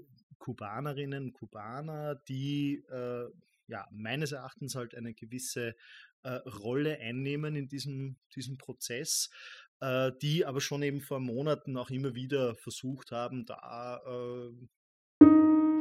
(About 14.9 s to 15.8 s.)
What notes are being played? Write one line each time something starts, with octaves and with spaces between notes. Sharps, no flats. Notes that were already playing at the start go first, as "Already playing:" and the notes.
D#4